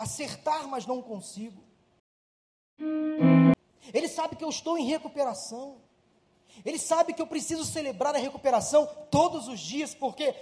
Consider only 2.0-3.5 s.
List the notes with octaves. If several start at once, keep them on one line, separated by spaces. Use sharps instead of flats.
D#4
E3 C4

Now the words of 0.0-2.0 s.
acertar, mas não consigo.